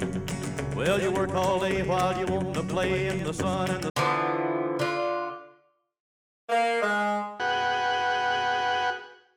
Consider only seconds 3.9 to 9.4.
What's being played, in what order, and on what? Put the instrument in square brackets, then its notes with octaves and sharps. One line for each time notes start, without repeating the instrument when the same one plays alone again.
[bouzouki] D3 E3 F3 B3
D3 F4
[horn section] A#3
G#3
[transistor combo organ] F#4 G#4 B4 F#5 G5